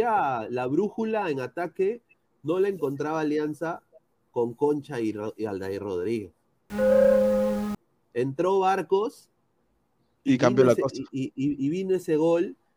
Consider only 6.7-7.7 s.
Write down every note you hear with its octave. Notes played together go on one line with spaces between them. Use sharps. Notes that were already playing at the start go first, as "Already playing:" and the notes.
Already playing: G#3
C5
C#5
C5